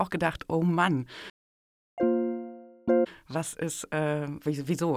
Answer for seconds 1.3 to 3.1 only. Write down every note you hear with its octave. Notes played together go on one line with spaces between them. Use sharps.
A#3 F4 C5 F5
A#3 F4 C5 F5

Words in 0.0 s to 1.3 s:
auch gedacht, oh Mann,